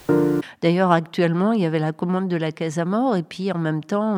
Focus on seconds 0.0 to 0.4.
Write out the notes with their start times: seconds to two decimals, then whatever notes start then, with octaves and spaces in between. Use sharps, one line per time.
0.09 D3 F3 D4 A#4